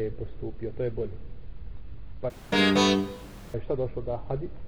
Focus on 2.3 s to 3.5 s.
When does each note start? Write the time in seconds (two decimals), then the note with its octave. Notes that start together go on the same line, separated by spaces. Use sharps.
2.52 G2 G#3 A#3
2.75 A3 B3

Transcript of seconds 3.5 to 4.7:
je šta došlo da hadis